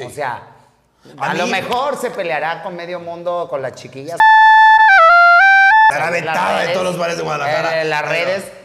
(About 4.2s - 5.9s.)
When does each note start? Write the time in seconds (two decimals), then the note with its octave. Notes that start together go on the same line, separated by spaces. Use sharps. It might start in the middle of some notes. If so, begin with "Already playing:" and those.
Already playing: A5
4.79 A5
4.89 G5
4.99 E5
5.09 F5
5.40 G5
5.71 A5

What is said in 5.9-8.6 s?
Estará ahí en todos los bares de Guadalajara. En las redes,